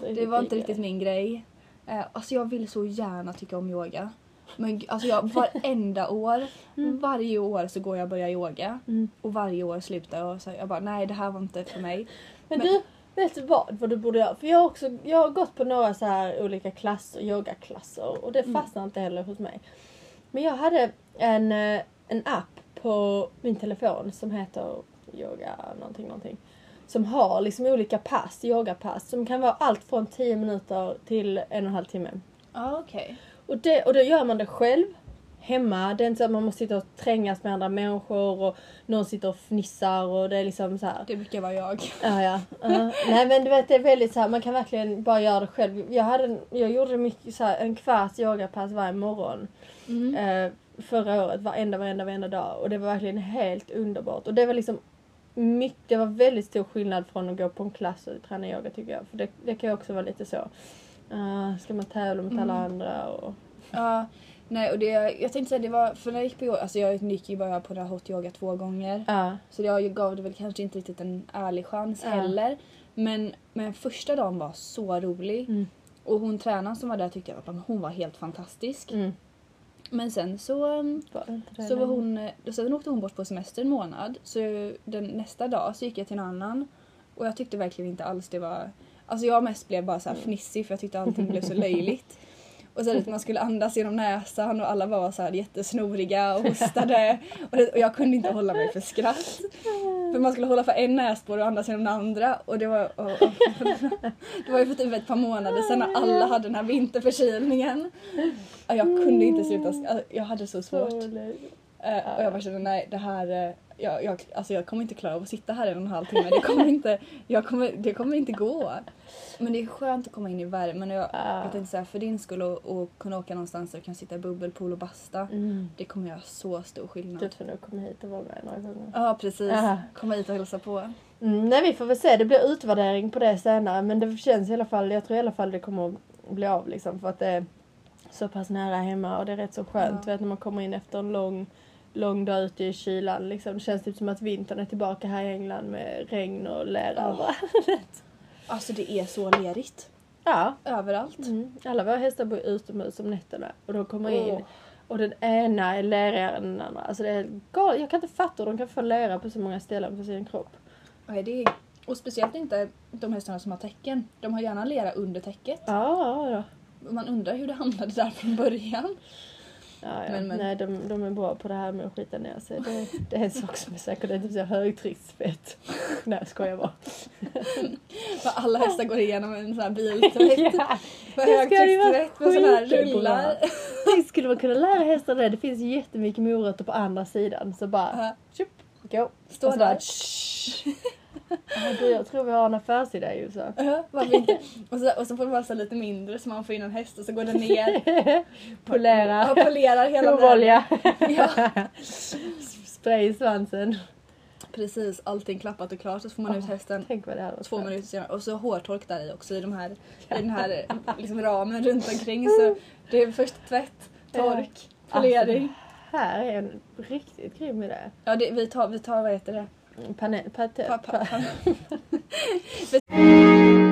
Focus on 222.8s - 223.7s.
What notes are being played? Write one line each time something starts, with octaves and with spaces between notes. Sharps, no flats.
F#3 A#3 D#4 G#4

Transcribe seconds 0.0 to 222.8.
Det riktigt var inte riktigt min grej. Eh, alltså jag vill så gärna tycka om yoga. Men alltså jag, varenda år, varje år så går jag och börjar yoga. Mm. Och varje år slutar jag och så jag bara nej det här var inte för mig. Men, Men- du, vet du vad, vad du borde göra? För jag har också jag har gått på några så här olika klasser, yogaklasser och det Mm. fastnar inte heller hos mig. Men jag hade en, eh, en app på min telefon som heter yoga någonting någonting. Som har liksom olika pass, yogapass som kan vara allt från 10 minuter till en och en halv timme. Ja okej. Och, det, och då gör man det själv hemma. Det är inte så att man måste sitta och trängas med andra människor och någon sitter och fnissar och det är liksom så här. Det brukar vara jag. Ja, ja. ja. Nej men du vet det är väldigt så här, man kan verkligen bara göra det själv. Jag, hade, en- jag gjorde mycket så här, en kvarts yogapass varje morgon. Mm. Eh, förra året, varenda, varenda, varenda dag. Och det var verkligen helt underbart. Och det var liksom mycket, det var väldigt stor skillnad från att gå på en klass och träna yoga tycker jag. För det, det kan ju också vara lite så. Uh, ska man tävla mot alla Mm. andra och... Ja. Nej och det, jag tänkte säga det var, för när jag gick på yoga, alltså jag gick ju bara på det här hot yoga två gånger. Ja. Så jag gav det väl kanske inte riktigt en ärlig chans Ja. heller. Men, men första dagen var så rolig. Mm. Och hon tränaren som var där tyckte jag att hon var helt fantastisk. Mm. Men sen så, um, Var så var hon, sen åkte hon bort på semester en månad. Så den, nästa dag så gick jag till en annan. Och jag tyckte verkligen inte alls det var... Alltså jag mest blev bara så här fnissig för jag tyckte allting blev så löjligt. Och så att man skulle andas genom näsan och alla var så här jättesnoriga och hostade. Och, det, och jag kunde inte hålla mig för skratt. För man skulle hålla för en näsborre och andas genom den andra. Och det var, och, och, det var ju för typ ett par månader sedan när alla hade den här vinterförkylningen. Och jag kunde inte sluta, jag hade så svårt. Eh, och jag bara kände nej det här, eh, jag, jag, alltså jag kommer inte klara av att sitta här i en och en halv timme. Det kommer inte, jag kommer, det kommer inte gå. Men det är skönt att komma in i värmen och jag, Ja. jag tänkte säga för din skull och, och kunna åka någonstans där du kan sitta i bubbelpool och basta. Mm. Det kommer göra så stor skillnad. Du får nog komma hit och vara med några gånger. Ja precis, Ja. komma hit och hälsa på. Mm, nej vi får väl se, det blir utvärdering på det senare men det känns i alla fall, jag tror i alla fall det kommer att bli av liksom för att det är så pass nära hemma och det är rätt så skönt Ja. vet när man kommer in efter en lång lång dag ute i kylan liksom. Det känns typ som att vintern är tillbaka här i England med regn och lera Ja. överallt. Alltså det är så lerigt. Ja. överallt. Mm. Alla våra hästar bor utomhus om nätterna och de kommer in Åh. och den ena är lärigare än den andra. Alltså det är galet. Jag kan inte fatta hur de kan få lera på så många ställen på sin kropp. Nej, det är... Och speciellt inte de hästarna som har täcken. De har gärna lera under täcket. Ja, ja. Och Man undrar hur det hamnade där från början. Ja, ja. Men- men- Nej, de, de är bra på det här med att skita ner sig. Det, det är en sak som är säker. Det är typ högtrycksfett. Nej, jag skojar bara. För alla hästar går igenom en sån här biltvätt. Ja. Ju vara högtryckstvätt med såna här rullar. Det skulle man kunna lära hästar det. Det finns jättemycket morötter på andra sidan. Så bara, Ja. tjup, gå. Stå där. bara, du, jag tror vi har en affärsidé ju så. Ja, varför inte? Och så, och så får vara så lite mindre så man får in en häst och så går den ner. Polera. Och polerar hela Provolja. Ja, Spray i svansen. precis. Allting klappat och klart. Så får man ut hästen Tänk vad det varit två minuter senare. Och så hårtork där i också i, de här, i den här liksom, ramen runt omkring. Så det är först tvätt, tork, polering. Här är en riktigt grym idé. Ja, det, vi, tar, vi tar, vad heter det? Pane, pate, Pa, pa, pa. Vi